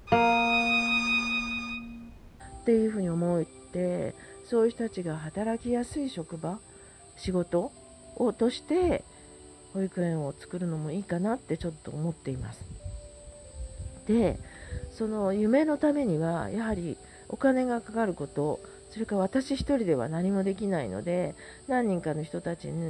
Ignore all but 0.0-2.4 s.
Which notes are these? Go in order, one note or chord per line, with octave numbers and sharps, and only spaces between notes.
A#3 D#6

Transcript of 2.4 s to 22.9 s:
っていうふうに思ってそういう人たちが働きやすい職場仕事をとして保育園を作るのもいいかなってちょっと思っています。でその夢のためにはやはりお金がかかることそれから私一人では何もできないので何人かの人たち